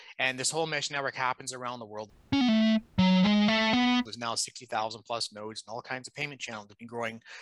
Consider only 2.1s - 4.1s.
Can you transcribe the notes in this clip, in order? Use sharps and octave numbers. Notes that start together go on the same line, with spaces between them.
C#4
B3
A3
F#3
G#3
A3
B3